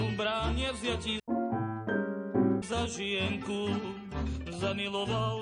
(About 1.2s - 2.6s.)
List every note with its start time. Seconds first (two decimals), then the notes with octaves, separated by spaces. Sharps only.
1.28 A#3 C#4 F4
1.50 A2 G5
1.87 G3 G#3 C#4 A#4 D#5 G6
2.34 A2 G3 C4 C#4 F#4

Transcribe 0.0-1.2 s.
ju bránia vziati